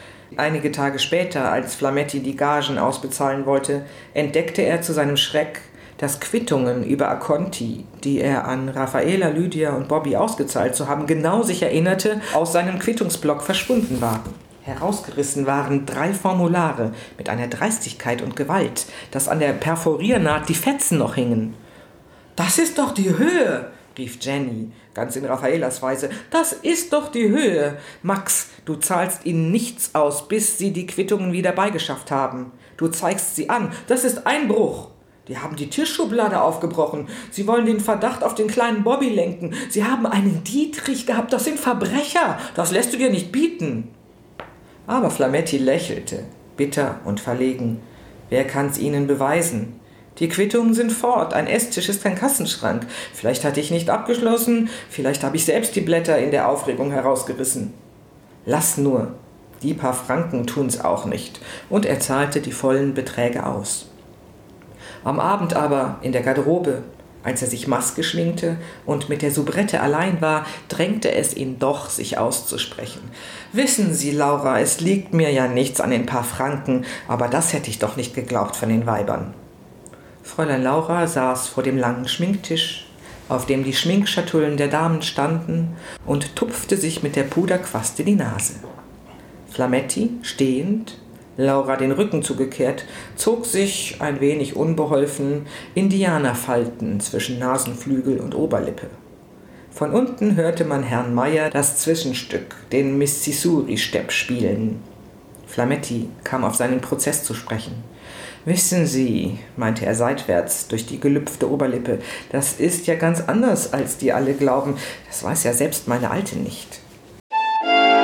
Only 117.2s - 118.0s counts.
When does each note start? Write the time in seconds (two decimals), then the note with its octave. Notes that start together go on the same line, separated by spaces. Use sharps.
117.32 A5
117.64 A3 C#4 E4 G4 F5